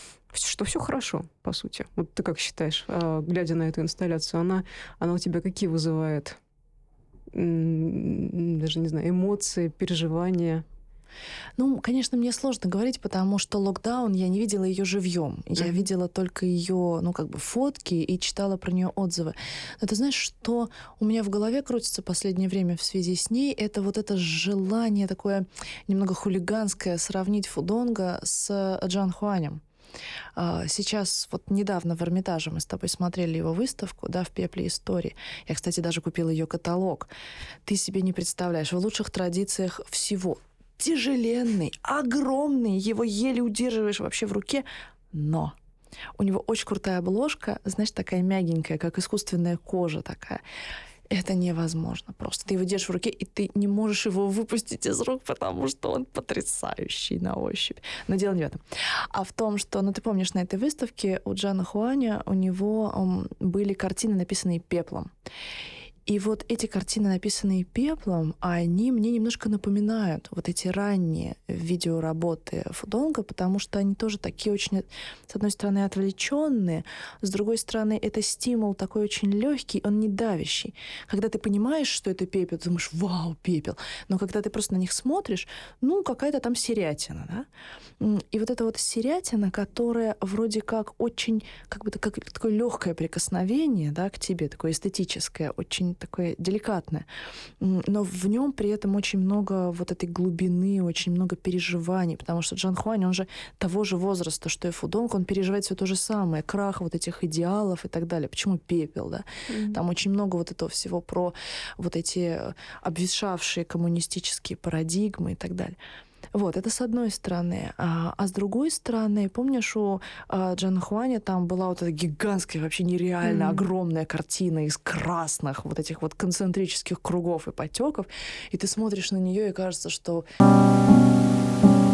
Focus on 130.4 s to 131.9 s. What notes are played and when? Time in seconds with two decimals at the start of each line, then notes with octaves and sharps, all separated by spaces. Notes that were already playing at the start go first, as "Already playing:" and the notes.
Already playing: B2 G3 C#4
130.87 B2 G3 C#4
131.62 B2 G3 C#4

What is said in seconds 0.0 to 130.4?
что все хорошо, по сути. Вот ты как считаешь, глядя на эту инсталляцию, она, она у тебя какие вызывает? Даже не знаю, эмоции, переживания? Ну, конечно, мне сложно говорить, потому что локдаун, я не видела ее живьем. Я видела только ее, ну, как бы фотки и читала про нее отзывы. Но ты знаешь, что у меня в голове крутится последнее время в связи с ней? Это вот это желание такое немного хулиганское сравнить Фудонга с Джан Хуанем. А, сейчас, вот недавно в Эрмитаже мы с тобой смотрели его выставку, да, в «Пепле истории». Я, кстати, даже купила ее каталог. Ты себе не представляешь, в лучших традициях всего тяжеленный, огромный, его еле удерживаешь вообще в руке, но у него очень крутая обложка, знаешь, такая мягенькая, как искусственная кожа такая. Это невозможно просто. Ты его держишь в руке, и ты не можешь его выпустить из рук, потому что он потрясающий на ощупь. Но дело не в этом. А в том, что, ну, ты помнишь, на этой выставке у Джана Хуаня у него были картины, написанные пеплом. И вот эти картины, написанные пеплом, они мне немножко напоминают вот эти ранние видеоработы Фудонга, потому что они тоже такие очень, с одной стороны, отвлеченные, с другой стороны, это стимул такой очень легкий, он не давящий. Когда ты понимаешь, что это пепел, ты думаешь, вау, пепел. Но когда ты просто на них смотришь, ну, какая-то там серятина, да? И вот эта вот серятина, которая вроде как очень, как бы как, такое легкое прикосновение, да, к тебе, такое эстетическое, очень такое деликатное. Но в нем при этом очень много вот этой глубины, очень много переживаний, потому что Джан Хуань, он же того же возраста, что и Фудонг, он переживает все то же самое, крах вот этих идеалов и так далее. Почему пепел, да? Mm-hmm. Там очень много вот этого всего про вот эти обветшавшие коммунистические парадигмы и так далее. Вот, это с одной стороны. А, а с другой стороны, помнишь, у а, Джана Хуаня там была вот эта гигантская, вообще нереально mm-hmm. огромная картина из красных вот этих вот концентрических кругов и потеков, и ты смотришь на нее, и кажется, что